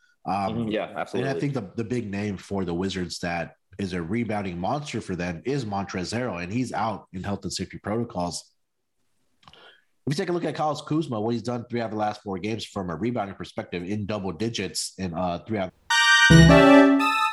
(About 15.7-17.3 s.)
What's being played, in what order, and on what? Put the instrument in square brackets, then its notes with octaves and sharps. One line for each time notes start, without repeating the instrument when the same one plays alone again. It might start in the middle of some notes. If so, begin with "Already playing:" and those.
[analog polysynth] A#5 D6 F#6 G6 A#6
C#2 E3 F#6 A#6
C#4 G4 D5 E5 A5
A5 D#6 E6